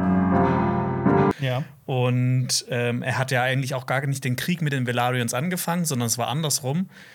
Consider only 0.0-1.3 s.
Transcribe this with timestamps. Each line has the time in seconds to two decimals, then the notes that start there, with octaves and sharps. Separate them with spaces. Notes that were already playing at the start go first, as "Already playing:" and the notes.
Already playing: G#1 F#2 C#3
0.32 C#2 C3 F3
1.06 G2 D3 G3 A#3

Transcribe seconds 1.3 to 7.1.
Ja. Und ähm, er hat ja eigentlich auch gar nicht den Krieg mit den Valarians angefangen, sondern es war andersrum,